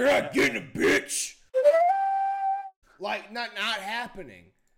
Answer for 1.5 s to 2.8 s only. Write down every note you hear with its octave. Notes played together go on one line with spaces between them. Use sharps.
C5
D5
E5
F5
G5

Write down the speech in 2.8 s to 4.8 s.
Like, not not happening.